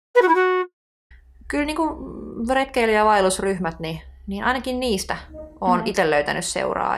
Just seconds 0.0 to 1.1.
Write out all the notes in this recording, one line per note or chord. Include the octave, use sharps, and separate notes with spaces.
B4
F#4
E4
F#4